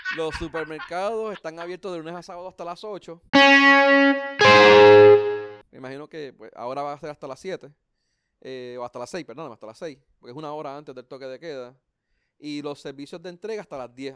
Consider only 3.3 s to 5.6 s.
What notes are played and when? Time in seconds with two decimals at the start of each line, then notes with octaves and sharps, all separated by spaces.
3.35 C#4
4.41 G#4 C5